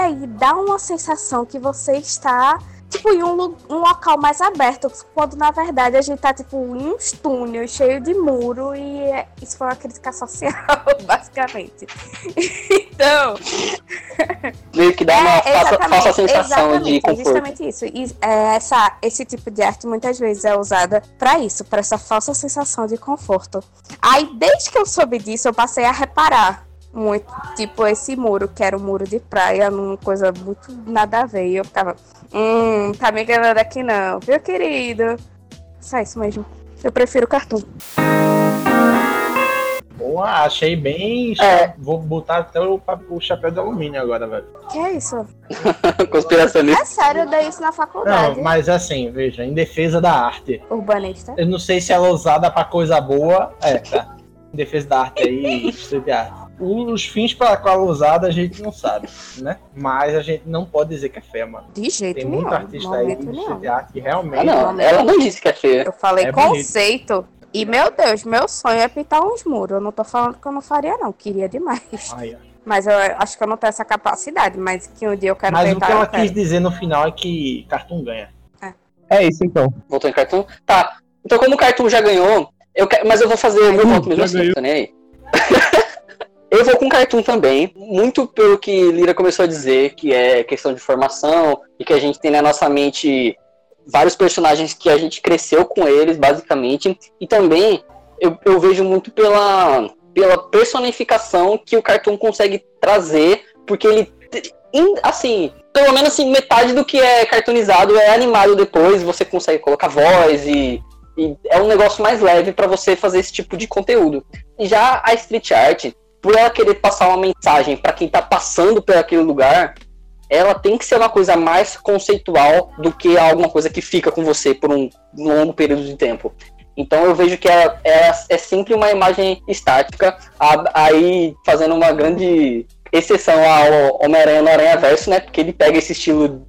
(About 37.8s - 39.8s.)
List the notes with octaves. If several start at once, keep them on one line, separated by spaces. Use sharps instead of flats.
D#3 G#3 C4 D#4
A#3 C4 D#4 G4
B3 E4 F#4 G#4 A#4
C5 C#5